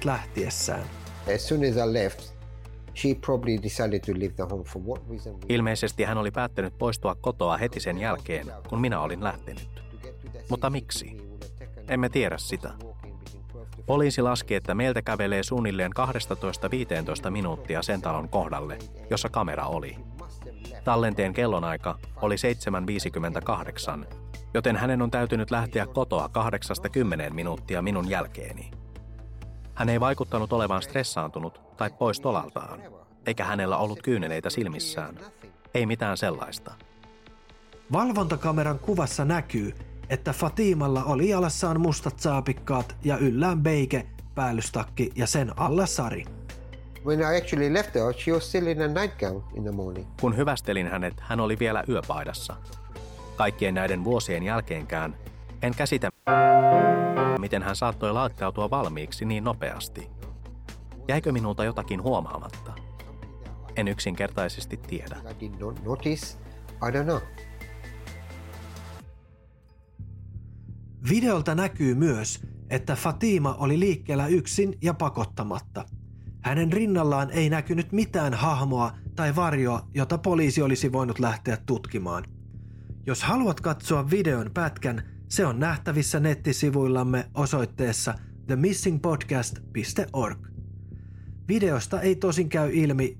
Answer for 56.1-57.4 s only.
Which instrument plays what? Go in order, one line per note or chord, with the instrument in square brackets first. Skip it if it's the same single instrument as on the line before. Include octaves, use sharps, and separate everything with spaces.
[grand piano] C3 [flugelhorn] F5
[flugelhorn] F5
[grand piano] F3 G#3
C3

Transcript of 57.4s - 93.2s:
miten hän saattoi laittautua valmiiksi niin nopeasti. Jäikö minulta jotakin huomaamatta? En yksinkertaisesti tiedä. I did not notice. I don't know. Videolta näkyy myös, että Fatima oli liikkeellä yksin ja pakottamatta. Hänen rinnallaan ei näkynyt mitään hahmoa tai varjoa, jota poliisi olisi voinut lähteä tutkimaan. Jos haluat katsoa videon pätkän, se on nähtävissä nettisivuillamme osoitteessa themissingpodcast.org. Videosta ei tosin käy ilmi,